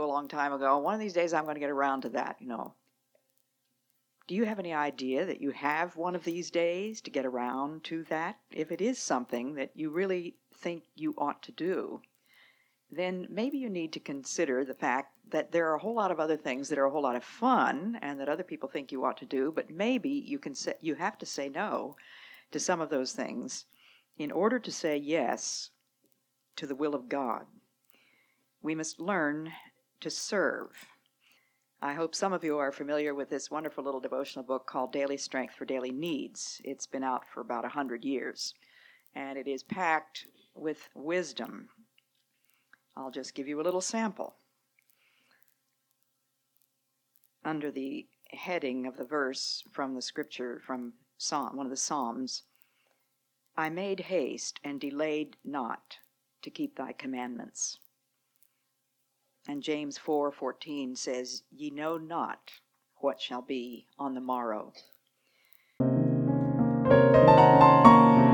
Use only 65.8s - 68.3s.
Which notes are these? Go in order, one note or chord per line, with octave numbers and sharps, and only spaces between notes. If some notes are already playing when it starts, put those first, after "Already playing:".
Already playing: C3 A#3 C#4 C5 D#5
D#3
C#4
A#3
C5
C3 A#4 C#5
C5 D#5
D#3
A5
F#5 A#5
C#4
A5 C6
A#3 A#5 C#6
C3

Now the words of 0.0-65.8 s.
a long time ago. One of these days I'm going to get around to that, you know. Do you have any idea that you have one of these days to get around to that? If it is something that you really think you ought to do, then maybe you need to consider the fact that there are a whole lot of other things that are a whole lot of fun and that other people think you ought to do, but maybe you can say, you have to say no to some of those things in order to say yes to the will of God. We must learn to serve. I hope some of you are familiar with this wonderful little devotional book called Daily Strength for Daily Needs. It's been out for about a hundred years, and it is packed with wisdom I'll just give you a little sample. Under the heading of the verse from the scripture from Psalm, one of the Psalms, I made haste and delayed not to keep thy commandments. And James 4:14 says, Ye know not what shall be on the morrow.